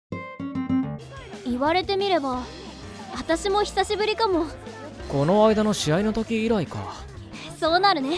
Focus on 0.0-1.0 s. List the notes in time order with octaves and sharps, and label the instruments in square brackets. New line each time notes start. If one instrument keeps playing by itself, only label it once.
[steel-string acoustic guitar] C5
C#4
C4
C4
D2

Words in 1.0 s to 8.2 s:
言われてみれば私も久しぶりかも。この間の試合の時以来か。そうなるね。